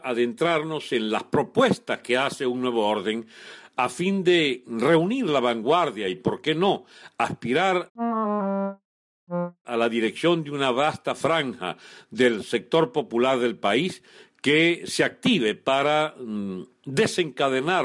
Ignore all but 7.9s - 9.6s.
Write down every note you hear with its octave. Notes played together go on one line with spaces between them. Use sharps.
A#3
A3
G#3
G3
F3